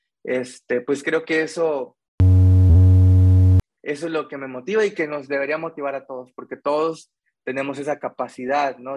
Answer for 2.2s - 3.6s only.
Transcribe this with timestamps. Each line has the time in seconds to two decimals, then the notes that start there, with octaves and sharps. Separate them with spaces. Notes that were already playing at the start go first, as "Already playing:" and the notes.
Already playing: F#2
2.69 E2
2.75 F#2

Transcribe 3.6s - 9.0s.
eso es lo que me motiva y que nos debería motivar a todos, porque todos tenemos esa capacidad, ¿no?